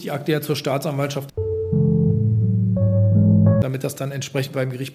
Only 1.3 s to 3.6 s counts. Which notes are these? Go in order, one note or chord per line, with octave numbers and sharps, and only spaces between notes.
F#2 A4
C#3 E3 G#3
A2
F#3
G#2 C#5
E3 G#3
A2 C#5